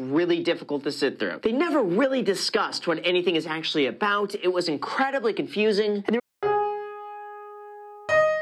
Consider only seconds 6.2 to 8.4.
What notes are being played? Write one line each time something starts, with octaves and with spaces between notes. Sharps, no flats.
G#4
D#5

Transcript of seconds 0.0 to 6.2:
really difficult to sit through. They never really discussed what anything is actually about, it was incredibly confusing, and there